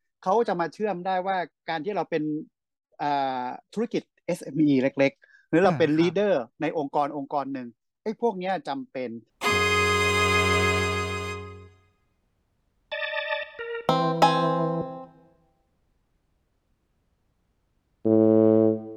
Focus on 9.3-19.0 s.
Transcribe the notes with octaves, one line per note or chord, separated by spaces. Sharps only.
F#2 G#4 C6 D#6
D5 D#5 A5
A#4
E3 C4
C4 G#5
A2